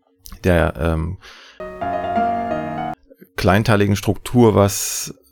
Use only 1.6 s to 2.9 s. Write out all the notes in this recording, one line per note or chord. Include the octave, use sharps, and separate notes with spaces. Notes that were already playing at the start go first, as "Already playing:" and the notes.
Already playing: F#3 D#5
F#2 F5
D#5
F5
A#3 F5
D#3 D#5
F#5